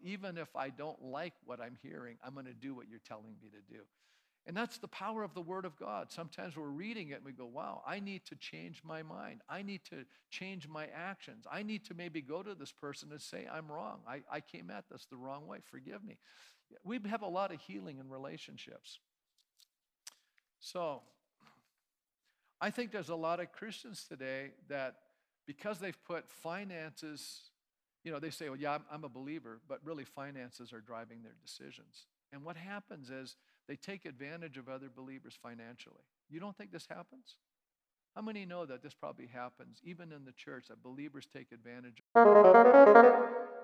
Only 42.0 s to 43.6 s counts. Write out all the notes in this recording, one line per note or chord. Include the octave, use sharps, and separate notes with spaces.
A#3
G#3
G#3
F#3
A#3
B3
C#4
G#3
A#3
B3